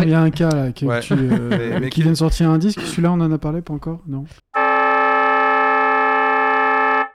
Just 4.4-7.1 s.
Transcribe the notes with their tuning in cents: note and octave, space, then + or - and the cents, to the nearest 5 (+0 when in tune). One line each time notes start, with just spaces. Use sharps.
C4 +35 A4 -25 D5 +0